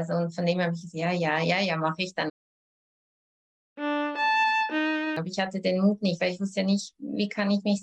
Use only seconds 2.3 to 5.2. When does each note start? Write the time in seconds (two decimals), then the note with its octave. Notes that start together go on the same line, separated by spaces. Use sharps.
3.79 D4
4.17 A5
4.72 D#4